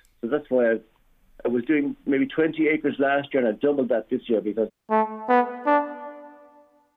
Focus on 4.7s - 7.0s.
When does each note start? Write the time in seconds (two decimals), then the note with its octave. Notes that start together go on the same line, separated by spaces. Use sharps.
4.91 A3
5.29 B3
5.66 D4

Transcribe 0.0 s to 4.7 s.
So that's why I've, I was doing maybe 20 acres last year, and I doubled that this year because